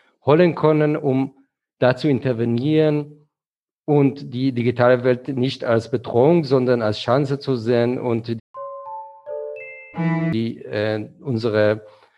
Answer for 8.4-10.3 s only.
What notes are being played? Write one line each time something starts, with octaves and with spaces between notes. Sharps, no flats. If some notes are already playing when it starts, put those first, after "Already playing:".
C#5 C6
A5
A4 C5 D5
C7 E7
E3 D#4 A#4 G#5